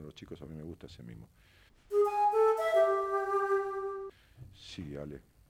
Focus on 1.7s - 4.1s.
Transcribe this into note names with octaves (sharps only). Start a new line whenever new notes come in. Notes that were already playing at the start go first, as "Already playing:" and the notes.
G#4
G#5
A4
E5
G4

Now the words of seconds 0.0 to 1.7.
los chicos, a mí me gusta ese mismo.